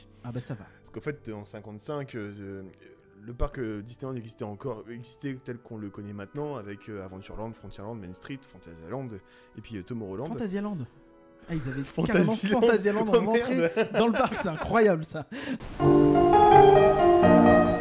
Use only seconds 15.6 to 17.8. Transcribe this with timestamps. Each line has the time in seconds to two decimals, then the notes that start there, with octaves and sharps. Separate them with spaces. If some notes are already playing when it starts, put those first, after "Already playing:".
15.80 D3 G3 D4 F4 F5
16.15 F4 F5
16.33 G#4 G#5
16.46 G#5
16.51 D3 G3 D4 G4 G5
16.75 D#5
16.99 F4 F5
17.22 F3 A#3 D4 D#5
17.46 D#5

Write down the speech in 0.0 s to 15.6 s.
Ah bah ça va. Parce qu'en fait, en 55, euh, le parc euh, Disneyland existait encore, existait tel qu'on le connaît maintenant, avec Adventureland, Frontierland, Main Street, Fantasyland, et puis Tomorrowland. Fantasyland? Ah, ils avaient Fantasyland. carrément Fantasyland en Oh, entrée dans le parc, c'est incroyable ça.